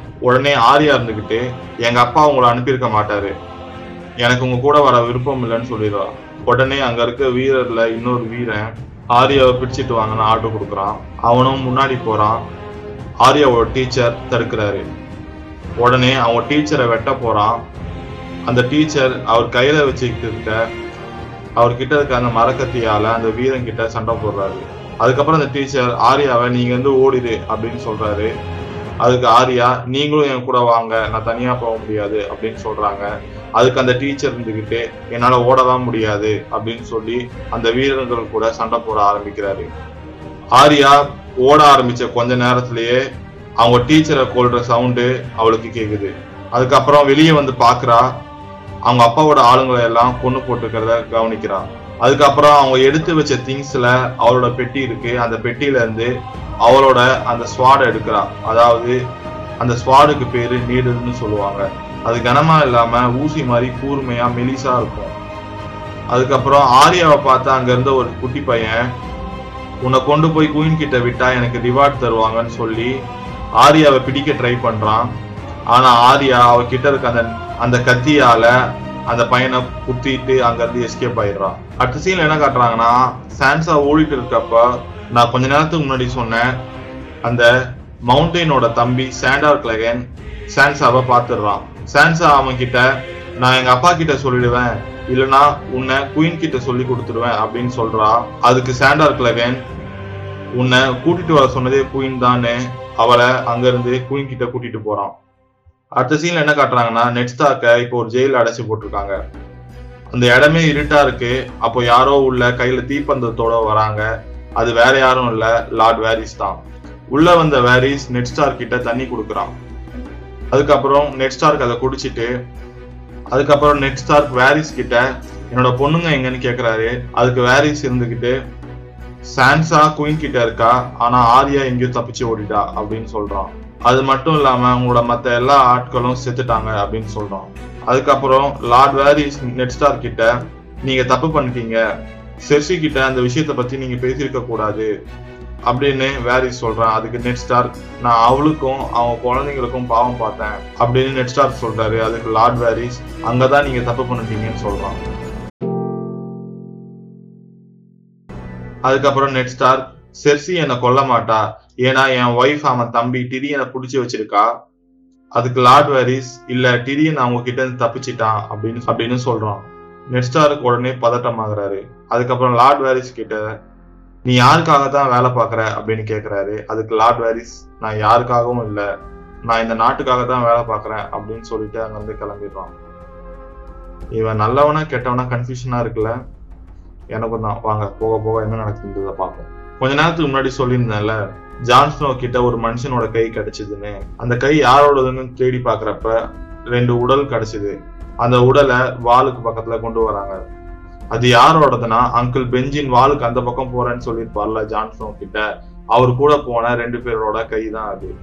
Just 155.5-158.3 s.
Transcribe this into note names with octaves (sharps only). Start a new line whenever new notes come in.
C3 F3 A3 C4 G4 A#4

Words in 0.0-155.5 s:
உடனே ஆர்யா இருந்துகிட்டு எங்க அப்பா உங்களை அனுப்பியிருக்க மாட்டாரு. எனக்கு உங்க கூட வர விருப்பம் இல்லைன்னு சொல்லிடுறான் உடனே அங்க இருக்க வீரர்ல இன்னொரு வீரன் ஆர்யாவை பிடிச்சிட்டு வாங்கன்னு ஆர்டர் கொடுக்குறான். அவனும் முன்னாடி போறான். ஆர்யாவோட டீச்சர் தடுக்கிறாரு. உடனே அவன் டீச்சரை வெட்ட போறான். அந்த டீச்சர் அவர் கையில வச்சுக்கிட்டு இருக்க அவர்கிட்ட இருக்க அந்த மரக்கத்தியால அந்த வீரன் கிட்ட சண்டை போடுறாரு. அதுக்கப்புறம் அந்த டீச்சர் ஆரியாவை நீங்க வந்து ஓடிடு அப்படின்னு சொல்றாரு. அதுக்கு ஆரியா நீங்களும் என் கூட வாங்க நான் தனியா போக முடியாது அப்படின்னு சொல்றாங்க. அதுக்கு அந்த டீச்சர் இருந்துகிட்டு என்னால ஓடலாம் முடியாது அப்படின்னு சொல்லி அந்த வீரர்கள் கூட சண்டை போட ஆரம்பிக்கிறாரு. ஆரியா ஓட ஆரம்பிச்ச கொஞ்ச நேரத்திலேயே அவங்க டீச்சரை கொள்ற சவுண்டு அவளுக்கு கேக்குது. அதுக்கப்புறம் வெளியே வந்து பாக்குறா. அவங்க அப்பாவோட ஆளுங்களை எல்லாம் கொண்டு போட்டுக்கிறத கவனிக்கிறா. அதுக்கப்புறம் அவங்க எடுத்து வச்ச திங்ஸ்ல அவளோட பெட்டி இருக்கு. அந்த பெட்டியில இருந்து அவளோட அந்த ஸ்வாட் எடுக்கிறா. அதாவது அந்த ஸ்வாடுக்கு பேரு நீடுன்னு சொல்லுவாங்க. அது கனமா இல்லாம ஊசி மாதிரி கூர்மையா மெலிசா இருக்கும். அதுக்கப்புறம் ஆரியாவை பார்த்தா அங்க இருந்த ஒரு குட்டி பையன் உன்னை கொண்டு போய் குயின் கிட்ட விட்டா எனக்கு ரிவார்ட் தருவாங்கன்னு சொல்லி ஆரியாவை பிடிக்க ட்ரை பண்றான். ஆனா ஆரியா அவ கிட்ட இருக்க அந்த அந்த கத்தியால அந்த பையனை குத்திட்டு அங்க இருந்து எஸ்கேப் ஆயிடுறான். அடுத்த சீன்ல என்ன காட்டுறாங்கன்னா சான்சா ஓடிட்டு இருக்கப்ப நான் கொஞ்ச நேரத்துக்கு முன்னாடி சொன்னேன் அந்த மவுண்டெயினோட தம்பி சாண்டார் கிளகன் சான்சாவை பாத்துடுறான் சான்சா அவன் கிட்ட நான் எங்க அப்பா கிட்ட சொல்லிடுவேன். இல்லனா உன்னை குயின் கிட்ட சொல்லி கொடுத்துடுவேன் அப்படின்னு சொல்றா. அதுக்கு சாண்டார் கிளகன் உன்னை கூட்டிட்டு வர சொன்னதே குயின் தானே. அவளை அங்கிருந்து குயின் கிட்ட கூட்டிட்டு போறான். அடுத்த சீன்ல என்ன காட்டுறாங்கன்னா நெட்ஸ்டாக்க இப்போ ஒரு ஜெயில அடைச்சு போட்டிருக்காங்க. அந்த இடமே இருட்டா இருக்கு. அப்போ யாரோ உள்ள கையில தீப்பந்தத்தோட வராங்க. அது வேற யாரும் இல்ல லார்ட் வேரிஸ் தான். உள்ள வந்த வேரிஸ் நெட்ஸ்டார் கிட்ட தண்ணி கொடுக்குறான். அதுக்கப்புறம் நெட்ஸ்டார்க் அதை குடிச்சிட்டு அதுக்கப்புறம் நெட்ஸ்டார்க் வேரிஸ் கிட்ட என்னோட பொண்ணுங்க எங்கன்னு கேக்குறாரு. அதுக்கு வேரிஸ் இருந்துகிட்டு சான்சா குயின் கிட்ட இருக்கா? ஆனா ஆரியா எங்கேயோ தப்பிச்சு ஓடிட்டா அப்படின்னு சொல்றான். அது மட்டும் இல்லாம உங்களோட மத்த எல்லா ஆட்களும் செத்துட்டாங்க அப்படின்னு சொல்றான். அதுக்கப்புறம் லார்ட் வேரிஸ் நெட்ஸ்டார் கிட்ட நீங்க தப்பு பண்ணிட்டீங்க. செர்சி கிட்ட அந்த விஷயத்த பத்தி நீங்க பேசியிருக்க கூடாது. அப்படின்னு வேரிஸ் சொல்றான். அதுக்கு நெட் ஸ்டார் நான் அவளுக்கும் அவங்க குழந்தைங்களுக்கும் பாவம் பார்த்தேன். அப்படின்னு நெட் ஸ்டார் சொல்றாரு. அதுக்கு லார்ட் வேரிஸ் அங்கதான் நீங்க தப்பு பண்ணிட்டீங்கன்னு சொல்றான்.